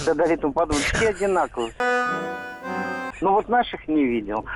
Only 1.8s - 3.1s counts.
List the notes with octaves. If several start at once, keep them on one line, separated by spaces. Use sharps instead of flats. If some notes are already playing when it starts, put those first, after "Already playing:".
Already playing: B3 B4
F#2 E3 G3 B3
G2 F#3 B3 C4 C5